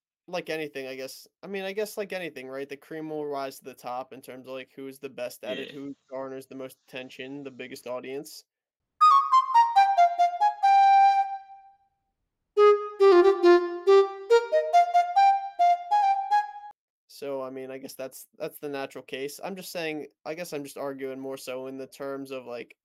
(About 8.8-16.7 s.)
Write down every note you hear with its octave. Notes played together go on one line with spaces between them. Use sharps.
D#6
C#6
C6
A#5
G5
F5
F5
G#5
G5
G#4
G4
F4
G4
F4
G4
A#4
D#5
F5
F5
G5
F5
G#5
G5
G#5